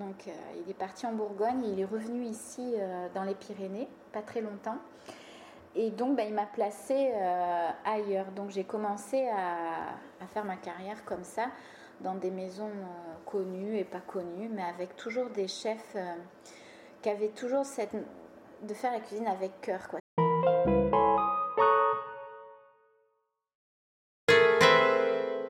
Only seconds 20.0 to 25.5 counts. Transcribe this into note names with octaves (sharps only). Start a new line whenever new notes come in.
E3 A#4 B5
C5 F5
C#2 G3 E4 B4
A4 C#5 G#5 B5 C6
D#6
A4 C#5 A#5 C#6 D#6 F#6
A3 G#4 A#4
C4 B4 E5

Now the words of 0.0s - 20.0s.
Donc, euh, il est parti en Bourgogne il est revenu ici euh, dans les Pyrénées, pas très longtemps. Et donc, bah, il m'a placé euh, ailleurs. Donc, j'ai commencé à, faire ma carrière comme ça, dans des maisons connues et pas connues, mais avec toujours des chefs qui avaient toujours cette. de faire la cuisine avec cœur, quoi.